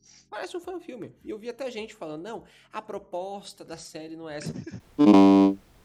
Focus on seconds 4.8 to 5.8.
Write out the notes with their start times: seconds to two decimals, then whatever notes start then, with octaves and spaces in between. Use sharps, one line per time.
4.99 D3
5.06 G#2
5.13 G2